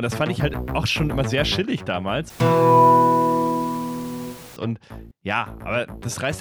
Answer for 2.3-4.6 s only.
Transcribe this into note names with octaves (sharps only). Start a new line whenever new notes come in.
B2 E3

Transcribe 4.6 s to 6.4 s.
und ja, aber das reißt